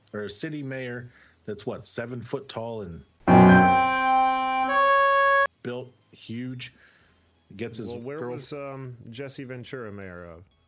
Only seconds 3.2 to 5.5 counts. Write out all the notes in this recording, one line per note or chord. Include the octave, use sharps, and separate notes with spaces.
F#2 B2 C4 G5
G6
C#5